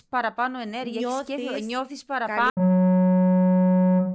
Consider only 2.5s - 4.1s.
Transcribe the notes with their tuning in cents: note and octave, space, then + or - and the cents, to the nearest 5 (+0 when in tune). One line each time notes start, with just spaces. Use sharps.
F#3 -10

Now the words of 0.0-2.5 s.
παραπάνω ενέργεια, Νιώθεις νιώθεις παραπάνω.